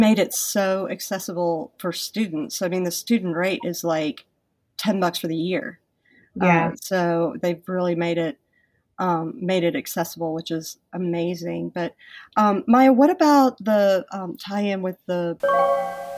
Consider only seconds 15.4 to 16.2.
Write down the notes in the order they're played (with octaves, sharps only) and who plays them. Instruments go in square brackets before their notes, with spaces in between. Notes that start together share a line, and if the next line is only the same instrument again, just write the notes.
[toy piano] C#5
C#6
F5
G5